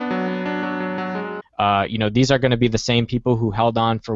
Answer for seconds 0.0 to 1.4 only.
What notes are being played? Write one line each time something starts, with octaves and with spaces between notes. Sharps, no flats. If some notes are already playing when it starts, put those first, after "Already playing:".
Already playing: B3 D4
F#3
B3
D4
F#3
F#3
F#3
G#3